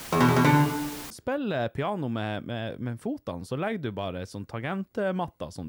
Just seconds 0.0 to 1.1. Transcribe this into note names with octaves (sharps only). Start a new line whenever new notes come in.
E2
B2
E2
B2
D3